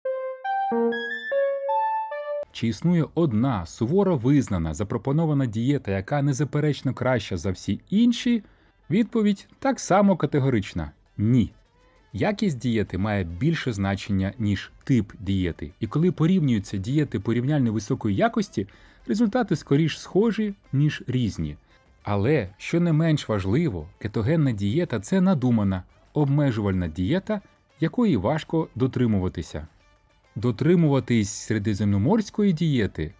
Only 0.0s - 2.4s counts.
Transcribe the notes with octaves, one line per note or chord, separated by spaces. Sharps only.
C5
G5
A#3
G#6
A6
C#5
A5
D5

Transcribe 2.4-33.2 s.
чи існує одна суворо визнана запропонована дієта, яка незаперечно краща за всі інші, відповідь так само категорична ні. Якість дієти має більше значення, ніж тип дієти, і коли порівнюються дієти порівняльно високої якості, результати скоріш схожі, ніж різні. Але, що не менш важливо, кетогенна дієта це надумана, обмежувальна дієта, якої важко дотримуватися. Дотримуватись середземноморської дієти